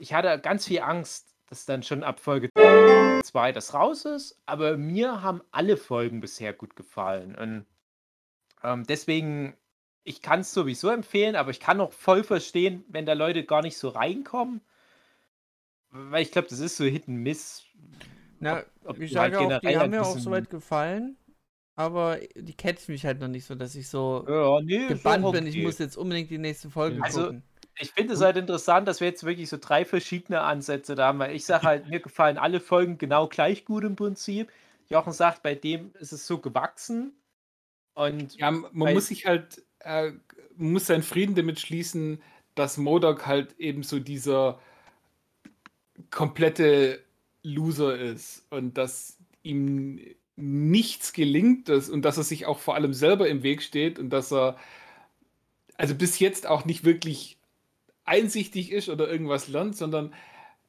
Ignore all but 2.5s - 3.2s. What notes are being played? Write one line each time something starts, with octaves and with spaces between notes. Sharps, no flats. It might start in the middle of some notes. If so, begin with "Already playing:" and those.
G2 A3 A4
C4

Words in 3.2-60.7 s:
2 das raus ist. Aber mir haben alle Folgen bisher gut gefallen. Und ähm, deswegen, ich kann es sowieso empfehlen, aber ich kann auch voll verstehen, wenn da Leute gar nicht so reinkommen. Weil ich glaube, das ist so Hit and Miss. Na, ob- ob ich du halt sage auch, die haben ein mir auch bisschen- soweit gefallen, aber die catchen mich halt noch nicht so, dass ich so Ja, nee, gebannt auch bin, ich okay. muss jetzt unbedingt die nächste Folge Also, gucken. Ich finde es halt interessant, dass wir jetzt wirklich so drei verschiedene Ansätze da haben, weil ich sage halt, mir gefallen alle Folgen genau gleich gut im Prinzip. Jochen sagt, bei dem ist es so gewachsen. Und Ja, man muss sich halt, äh, man muss seinen Frieden damit schließen, dass Modoc halt eben so dieser komplette Loser ist und dass ihm nichts gelingt dass, und dass er sich auch vor allem selber im Weg steht und dass er also bis jetzt auch nicht wirklich einsichtig ist oder irgendwas lernt, sondern